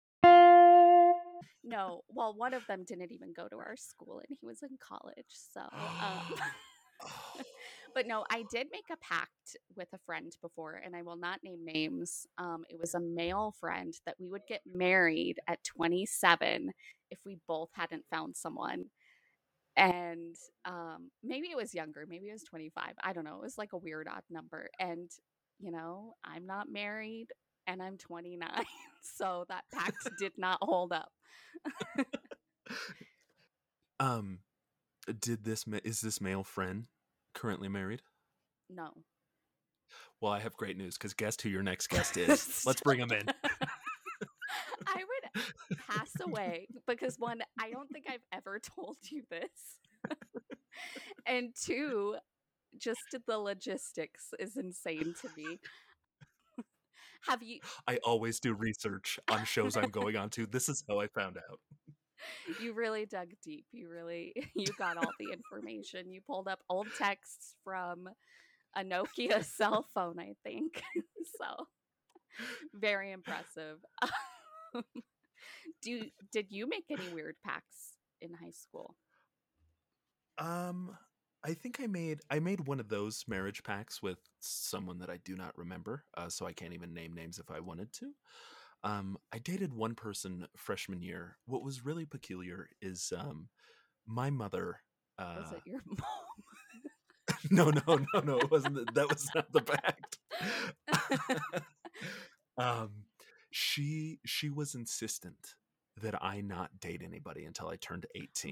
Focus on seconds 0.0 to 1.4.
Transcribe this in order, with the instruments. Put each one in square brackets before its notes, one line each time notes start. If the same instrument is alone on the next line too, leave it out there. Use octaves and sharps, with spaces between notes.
[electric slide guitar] F4